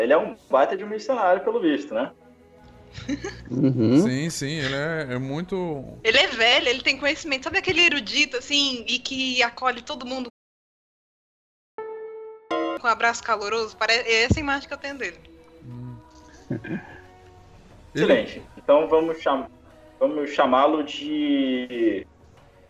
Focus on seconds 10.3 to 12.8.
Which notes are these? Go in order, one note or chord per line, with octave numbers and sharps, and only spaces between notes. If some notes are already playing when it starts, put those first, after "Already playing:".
A4
E4 A#4 C#5 D#5 F5 C6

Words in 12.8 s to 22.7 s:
com um abraço caloroso? Parece é essa a imagem que eu tenho dele. Ele, Excelente. Então vamos, cham... vamos chamá-lo de.